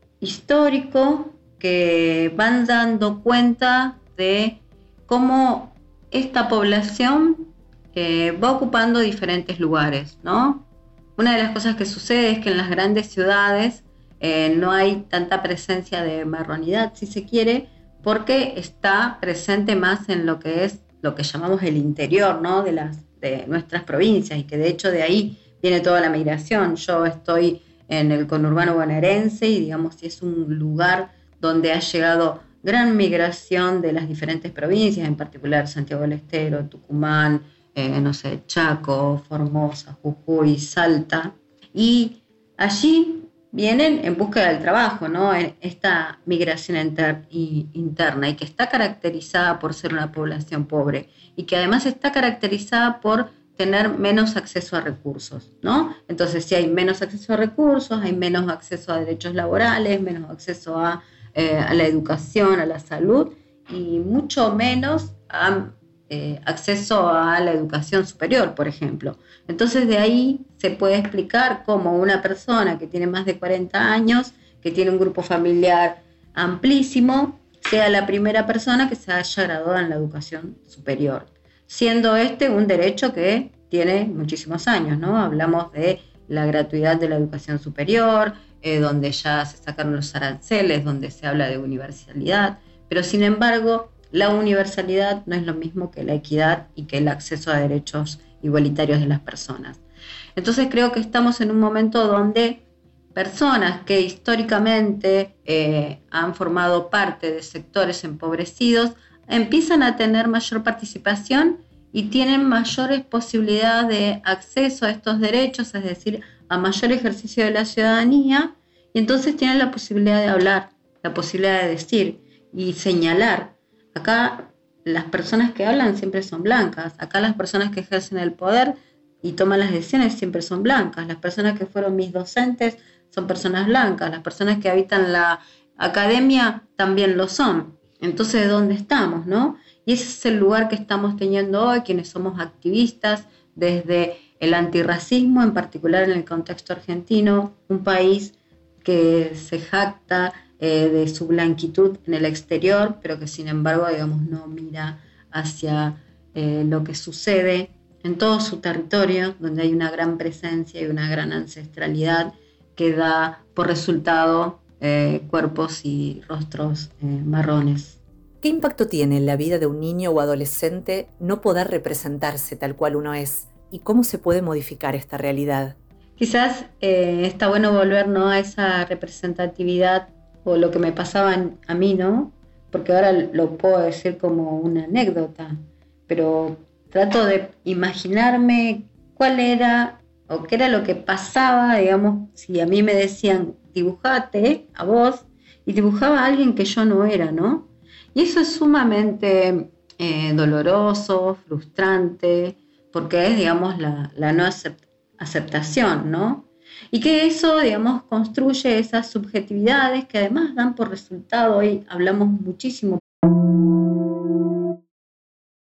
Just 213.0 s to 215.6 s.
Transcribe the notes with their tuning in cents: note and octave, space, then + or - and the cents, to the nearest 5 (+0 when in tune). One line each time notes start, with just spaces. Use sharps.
F3 +0 E4 +0